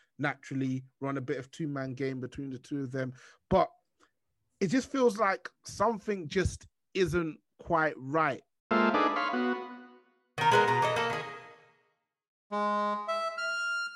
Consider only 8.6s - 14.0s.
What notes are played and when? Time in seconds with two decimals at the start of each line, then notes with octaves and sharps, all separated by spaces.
8.71 G#3 A#3 F4 A4 C5 E5
8.94 D4 D#4 G#4 A4 B4 D5
9.16 C#5 F5 B5 C6
9.33 B3 F#4
10.38 D#3 A#4
10.52 G#3 B3 A#4
10.68 B2 A#5
10.82 E3 A4 D#5
10.96 A#3 A4
11.10 D#3 G#4
12.52 G#3
13.08 E5
13.38 F6